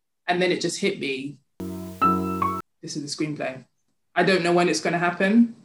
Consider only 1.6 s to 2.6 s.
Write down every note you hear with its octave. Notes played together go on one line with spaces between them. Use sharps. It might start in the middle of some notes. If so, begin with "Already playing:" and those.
Already playing: F#2 F#3 E4
F#2 F#3 E4 E6
C#6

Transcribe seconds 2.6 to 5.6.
this is the screenplay. I don't know when it's going to happen.